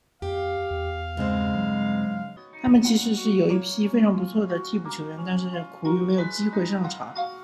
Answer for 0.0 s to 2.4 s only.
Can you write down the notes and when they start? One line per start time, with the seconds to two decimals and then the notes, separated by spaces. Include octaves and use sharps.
0.22 F2 G4 F5
0.71 E2
1.17 G2 C#3 G#3 C4
1.56 F#3